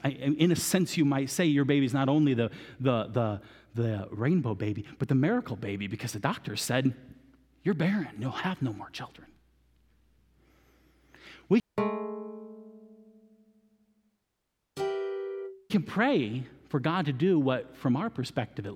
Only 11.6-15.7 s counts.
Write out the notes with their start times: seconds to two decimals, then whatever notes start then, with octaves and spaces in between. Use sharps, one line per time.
11.78 G#3 A3
14.77 G4 A#4 B4 E5 G5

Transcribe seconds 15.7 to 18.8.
can pray for God to do what, from our perspective at